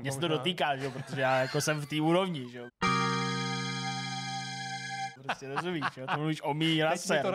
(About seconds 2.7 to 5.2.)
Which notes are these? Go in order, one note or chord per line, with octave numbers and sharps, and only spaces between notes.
C3 F#3 A#4 G5 D6 D#6 G#6 C7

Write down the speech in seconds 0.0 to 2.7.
Mě se to dotýká, že? protože já jako jsem v té úrovni, že?